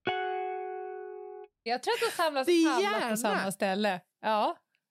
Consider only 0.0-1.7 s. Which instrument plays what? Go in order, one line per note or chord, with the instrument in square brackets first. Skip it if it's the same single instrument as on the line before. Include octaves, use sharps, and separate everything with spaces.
[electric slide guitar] F#4 G#4 F#5